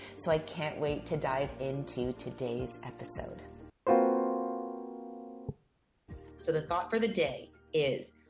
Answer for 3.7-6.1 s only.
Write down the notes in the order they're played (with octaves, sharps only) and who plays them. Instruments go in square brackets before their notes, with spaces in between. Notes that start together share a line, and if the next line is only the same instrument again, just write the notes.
[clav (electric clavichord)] A#3 C4 F4 F#4 B4 C5